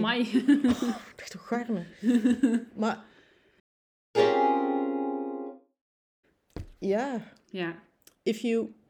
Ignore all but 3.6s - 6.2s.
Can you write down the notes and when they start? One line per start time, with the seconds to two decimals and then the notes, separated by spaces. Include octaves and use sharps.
4.15 C4 C#4 F4 G4 G#4 A#4